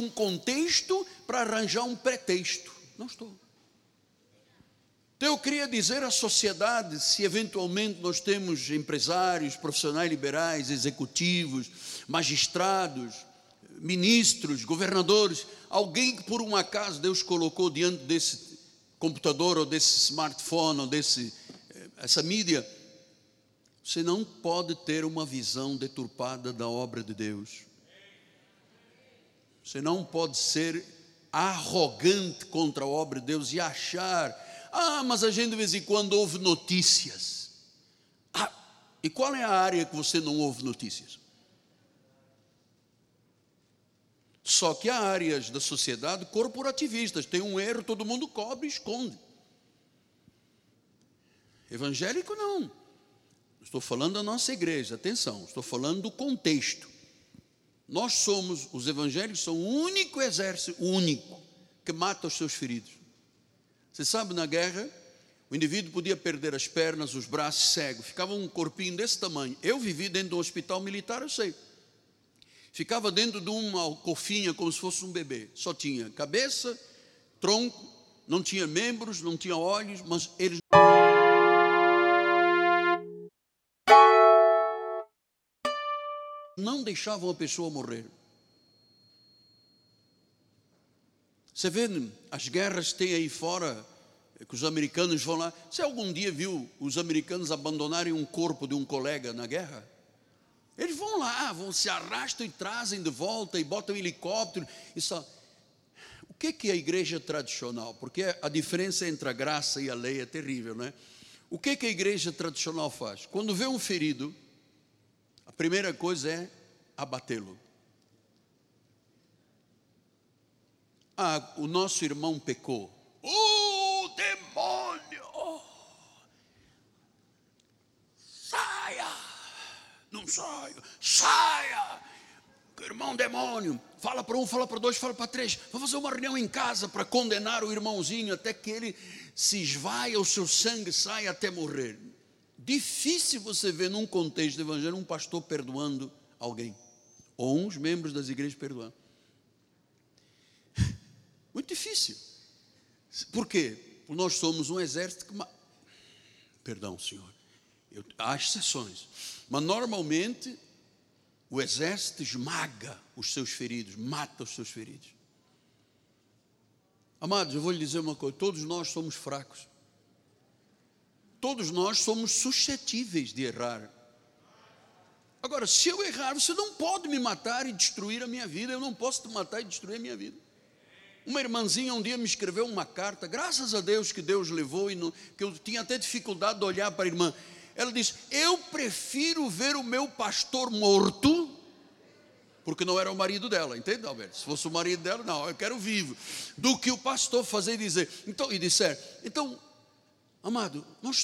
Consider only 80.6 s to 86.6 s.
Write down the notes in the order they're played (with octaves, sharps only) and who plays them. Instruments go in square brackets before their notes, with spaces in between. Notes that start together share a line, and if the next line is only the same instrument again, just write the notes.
[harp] F3 G#4 [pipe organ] F4 [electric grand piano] D5 G#5 B5
[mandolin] F#4 A4 E5 G#5
D5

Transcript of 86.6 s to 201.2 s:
não deixavam a pessoa morrer. Você vê as guerras tem aí fora, que os americanos vão lá. Você algum dia viu os americanos abandonarem um corpo de um colega na guerra? Eles vão lá, vão se arrastam e trazem de volta e botam um helicóptero. Só... O que é a igreja tradicional? Porque a diferença entre a graça e a lei é terrível, não é? O que, que a igreja tradicional faz? Quando vê um ferido, a primeira coisa é abatê-lo. Ah, o nosso irmão pecou. O demônio! Saia! Não saio! Saia! Irmão demônio, fala para um, fala para dois, fala para três. Vamos fazer uma reunião em casa para condenar o irmãozinho até que ele se esvaia, o seu sangue saia até morrer. Difícil você ver num contexto do evangelho um pastor perdoando alguém, ou uns membros das igrejas perdoando. Muito difícil. Por quê? Nós somos um exército que. Perdão, senhor. Eu, há exceções. Mas normalmente o exército esmaga os seus feridos, mata os seus feridos. Amados, eu vou lhe dizer uma coisa: todos nós somos fracos. Todos nós somos suscetíveis de errar. Agora, se eu errar, você não pode me matar e destruir a minha vida. Eu não posso te matar e destruir a minha vida. Uma irmãzinha um dia me escreveu uma carta, graças a Deus que Deus levou, e não, que eu tinha até dificuldade de olhar para a irmã. Ela disse: Eu prefiro ver o meu pastor morto, porque não era o marido dela, entende, Alberto? Se fosse o marido dela, não, eu quero vivo, do que o pastor fazer e dizer. Então, e disser: Então, amado, nós